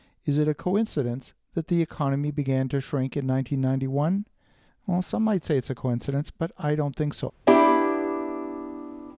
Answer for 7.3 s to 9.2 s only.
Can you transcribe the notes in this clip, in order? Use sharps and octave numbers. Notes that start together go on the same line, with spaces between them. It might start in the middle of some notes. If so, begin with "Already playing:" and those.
B3 D4 E4 G4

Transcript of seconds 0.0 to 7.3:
Is it a coincidence that the economy began to shrink in 1991? Well, some might say it's a coincidence, but I don't think so.